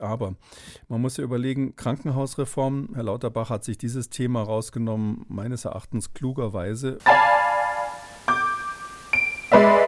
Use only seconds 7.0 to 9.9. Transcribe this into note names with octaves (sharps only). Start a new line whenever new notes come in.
D5 F5 G#5 A5 B5 A6
D6 G6
D7
G#3 B4 D5 E5